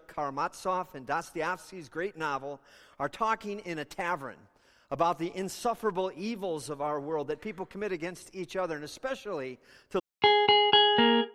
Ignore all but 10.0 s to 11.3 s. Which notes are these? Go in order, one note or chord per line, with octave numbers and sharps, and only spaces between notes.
G#4
G#4
G#4
A#3